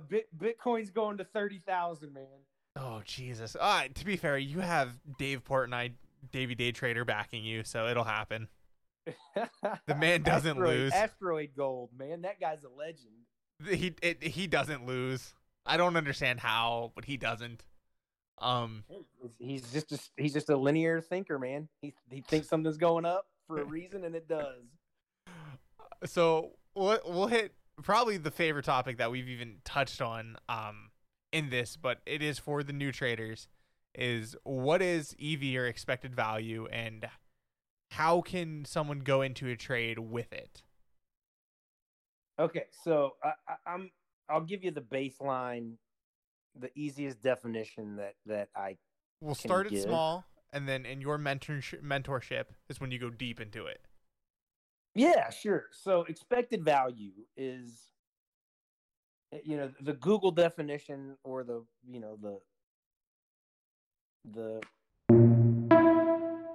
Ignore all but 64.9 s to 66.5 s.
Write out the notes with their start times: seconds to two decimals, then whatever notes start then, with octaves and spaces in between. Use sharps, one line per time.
65.09 A#2
65.71 E4